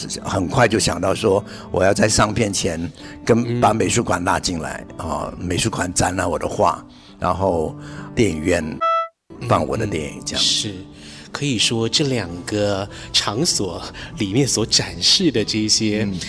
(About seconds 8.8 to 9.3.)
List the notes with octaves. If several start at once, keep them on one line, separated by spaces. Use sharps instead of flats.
E5